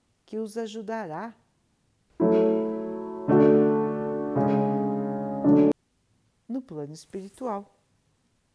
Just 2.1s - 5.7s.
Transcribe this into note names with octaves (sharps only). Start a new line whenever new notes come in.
F#3 A3 E4
D3 A3 D4 F#4 A4
C#3 G#3 C#4
D3 F#3 A3 D4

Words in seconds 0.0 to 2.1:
que os ajudará